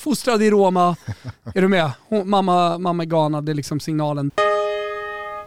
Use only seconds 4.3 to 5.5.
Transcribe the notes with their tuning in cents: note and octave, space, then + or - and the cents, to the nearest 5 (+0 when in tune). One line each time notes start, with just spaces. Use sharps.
G#4 +0 D#5 -20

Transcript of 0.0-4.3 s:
fostrad i Roma. är du med? Hon, mamma, mamma är Ghana, det är liksom signalen